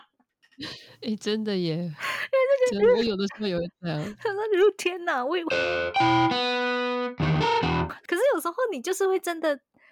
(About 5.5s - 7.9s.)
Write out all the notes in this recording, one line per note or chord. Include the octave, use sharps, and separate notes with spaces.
A4 C5
E4 G5
B3
E2 D#3
A4 A#4
E2 F#4